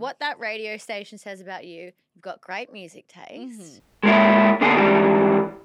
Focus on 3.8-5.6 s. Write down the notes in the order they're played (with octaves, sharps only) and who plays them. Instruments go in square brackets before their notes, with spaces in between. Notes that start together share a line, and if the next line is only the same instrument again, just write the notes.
[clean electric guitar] G#3 A#3 E4
B2 D3 A#3 G#4
G#2 E3 G3